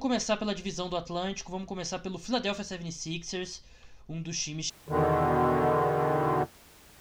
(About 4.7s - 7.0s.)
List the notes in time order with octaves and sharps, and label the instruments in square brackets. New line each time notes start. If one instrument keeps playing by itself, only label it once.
[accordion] E2 B2 D3 D#3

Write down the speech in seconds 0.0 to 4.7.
começar pela divisão do Atlântico, vamos começar pelo Philadelphia 76ers, um dos times